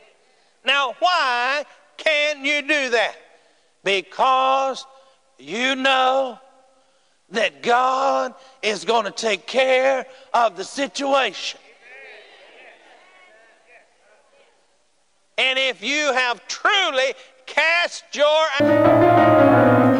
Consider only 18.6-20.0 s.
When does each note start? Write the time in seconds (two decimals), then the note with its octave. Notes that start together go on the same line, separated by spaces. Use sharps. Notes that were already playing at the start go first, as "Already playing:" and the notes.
Already playing: A2 D4
18.69 D#4
18.84 A#1 E4
19.01 F4
19.17 A2 D#4
19.39 C#4
19.49 A#1 B3
19.60 C4
19.81 C4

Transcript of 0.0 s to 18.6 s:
Now, why can you do that? Because you know that God is going to take care of the situation. And if you have truly cast your